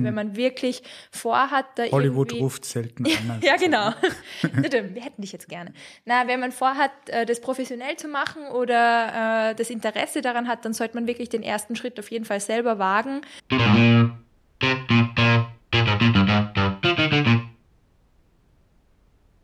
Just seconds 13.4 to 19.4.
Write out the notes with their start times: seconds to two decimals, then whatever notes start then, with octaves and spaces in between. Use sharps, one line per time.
13.52 C3
13.59 A#2
13.66 G#2
13.74 A#2
14.63 C3
14.90 A#2
15.18 A#2
15.74 A#2
15.87 G#2
16.01 A#2
16.15 G2
16.29 G#2
16.57 G2
16.84 F3
16.98 D#3
17.12 D3
17.26 A#2